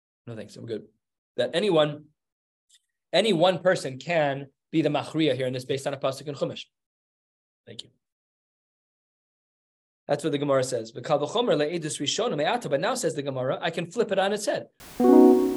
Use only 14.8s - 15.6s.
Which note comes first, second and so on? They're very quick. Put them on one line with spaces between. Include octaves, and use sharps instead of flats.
B3 F#4 C#4 D#4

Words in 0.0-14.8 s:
No thanks, I'm good. That anyone, any one person can be the machriya here, and this based on a pasuk in Chumash. Thank you. That's what the Gemara says. But now says the Gemara, I can flip it on its head.